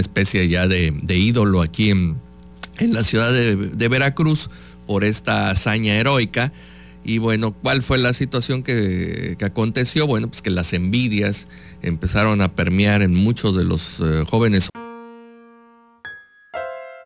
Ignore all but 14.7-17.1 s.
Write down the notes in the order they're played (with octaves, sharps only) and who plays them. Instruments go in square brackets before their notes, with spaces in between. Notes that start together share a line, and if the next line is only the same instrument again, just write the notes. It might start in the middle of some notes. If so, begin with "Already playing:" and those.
[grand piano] A#3
G#6
C5 E5 F5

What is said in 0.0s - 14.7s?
especie ya de, ídolo aquí en, en la ciudad de Veracruz por esta hazaña heroica y bueno, ¿cuál fue la situación que, aconteció? Bueno, pues que las envidias empezaron a permear en muchos de los eh, jóvenes